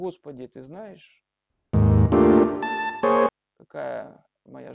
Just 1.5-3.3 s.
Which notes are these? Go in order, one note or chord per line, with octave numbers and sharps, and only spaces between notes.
D#2 G#2
A3 A#3 D4 F4 G4
A5
A#3 G#4 C5 C#5